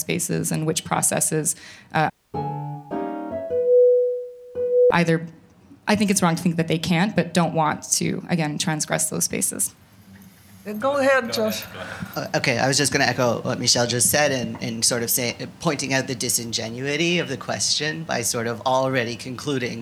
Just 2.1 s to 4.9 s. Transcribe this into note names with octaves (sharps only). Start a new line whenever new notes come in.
D3 A4 G#5 A5
G3 A#3 C#4 D#4 G4
C#5 E5
B4
B4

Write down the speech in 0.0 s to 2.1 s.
spaces and which processes uh,